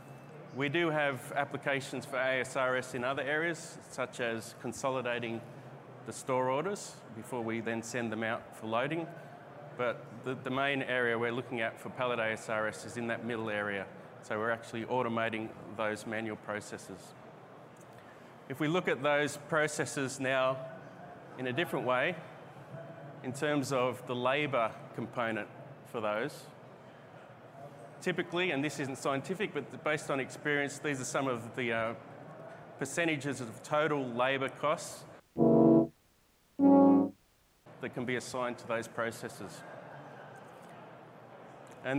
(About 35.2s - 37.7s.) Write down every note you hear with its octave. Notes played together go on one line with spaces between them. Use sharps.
D#2 C#3 E3 A#3 E4
G#2 F#3 C#4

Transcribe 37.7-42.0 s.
that can be assigned to those processes. And